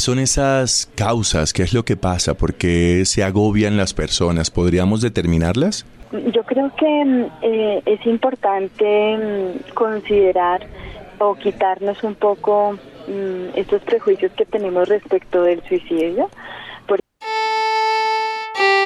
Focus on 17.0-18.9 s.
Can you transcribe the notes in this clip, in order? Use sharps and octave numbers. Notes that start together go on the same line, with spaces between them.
A4
G4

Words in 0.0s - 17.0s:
son esas causas? ¿Qué es lo que pasa? ¿Por qué se agobian las personas? ¿Podríamos determinarlas? Yo creo que mm, eh, es importante mm, considerar o quitarnos un poco mm, estos prejuicios que tenemos respecto del suicidio. Por